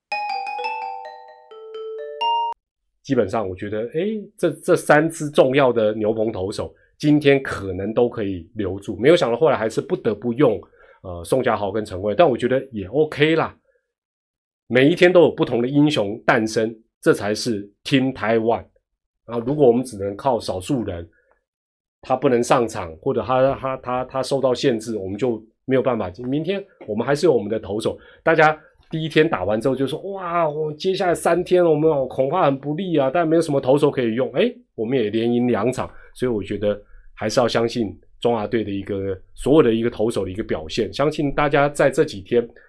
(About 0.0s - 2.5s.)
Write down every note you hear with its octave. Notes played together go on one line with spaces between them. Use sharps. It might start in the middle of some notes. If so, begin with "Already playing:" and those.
D#5 G#5
G5
B4
G#5
B4
A5
G5
D#5
D#5
A4
A4
D5
F5 A#5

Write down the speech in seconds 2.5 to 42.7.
基本上我觉得，哎，这这三支重要的牛棚投手，今天可能都可以留住，没有想到后来还是不得不用 呃宋家豪跟陈冠，但我觉得也 OK 啦，每一天都有不同的英雄诞生。这才是听台湾啊！如果我们只能靠少数人，他不能上场，或者他他他他受到限制，我们就没有办法。明天我们还是有我们的投手。大家第一天打完之后就说：“哇，我接下来三天我们恐怕很不利啊！”但没有什么投手可以用。哎，我们也连赢两场，所以我觉得还是要相信中华队的一个所有的一个投手的一个表现。相信大家在这几天，